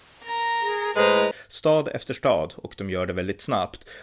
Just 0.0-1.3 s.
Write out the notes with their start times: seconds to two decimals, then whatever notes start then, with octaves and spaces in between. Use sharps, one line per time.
0.24 A#4 A#5
0.61 G#4
0.96 A2 G#3 B4 C5 A#5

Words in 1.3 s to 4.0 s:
stad efter stad och de gör det väldigt snabbt.